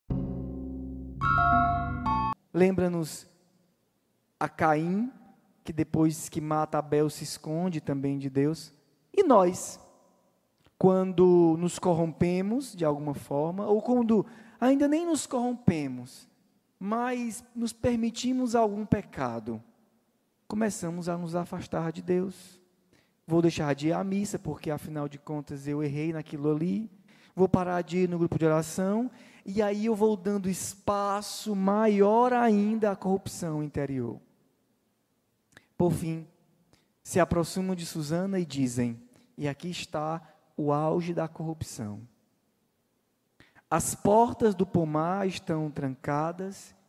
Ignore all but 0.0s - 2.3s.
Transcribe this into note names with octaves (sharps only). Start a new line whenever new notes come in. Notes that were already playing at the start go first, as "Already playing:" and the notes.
C2 C3 F#3
F#1 C#2 G2 C#6 E6 F6
F5
B3
B1 A5 C#6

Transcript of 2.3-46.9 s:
Lembra-nos a Caim, que depois que mata Abel se esconde também de Deus. E nós, quando nos corrompemos de alguma forma, ou quando ainda nem nos corrompemos, mas nos permitimos algum pecado começamos a nos afastar de Deus. Vou deixar de ir à missa, porque afinal de contas eu errei naquilo ali. Vou parar de ir no grupo de oração. E aí eu vou dando espaço maior ainda à corrupção interior. Por fim, se aproximam de Susana e dizem: e aqui está o auge da corrupção. As portas do pomar estão trancadas